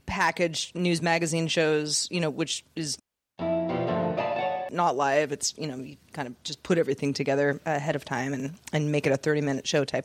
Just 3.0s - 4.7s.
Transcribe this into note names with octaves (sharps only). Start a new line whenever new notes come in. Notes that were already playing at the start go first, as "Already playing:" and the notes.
F2 E4
B2 F3 G3 G4
G2 D3 F3 A3 A#3
D5 D#5 F5 G#5 A5 B5
C#5 F#5 A5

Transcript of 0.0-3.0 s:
packaged news magazine shows, you know, which is